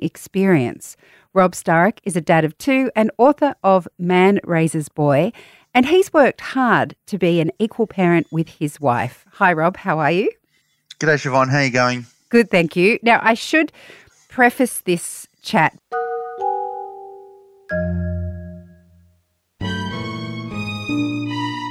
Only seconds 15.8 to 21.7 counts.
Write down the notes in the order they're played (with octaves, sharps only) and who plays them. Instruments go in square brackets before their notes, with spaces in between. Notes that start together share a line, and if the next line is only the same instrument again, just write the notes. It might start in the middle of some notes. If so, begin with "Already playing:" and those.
[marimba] A#4 F#5 D#6 F#6
G4 B4 G5 G#5
F2 F3 D#5 F6 G#6
[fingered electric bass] G2 F#3 A3 [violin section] B5 G6
[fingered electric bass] A#2 E3 A3 [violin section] C#6
[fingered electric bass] G#2 G#3 [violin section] D#6
[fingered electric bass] A#2 [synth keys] D4
[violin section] A#5 B5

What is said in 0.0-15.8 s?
experience. Rob Sturrock is a dad of two and author of Man Raises Boy, and he's worked hard to be an equal parent with his wife. Hi, Rob. How are you? G'day, Siobhan. How are you going? Good, thank you. Now, I should preface this chat